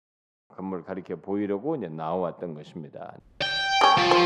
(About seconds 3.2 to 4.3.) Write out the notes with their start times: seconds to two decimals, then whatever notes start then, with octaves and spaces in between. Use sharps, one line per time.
3.42 G5
3.81 G3 C#4
3.98 F3
4.11 C5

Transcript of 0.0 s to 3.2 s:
건물 가리켜 보이려고 이제 나왔던 것입니다.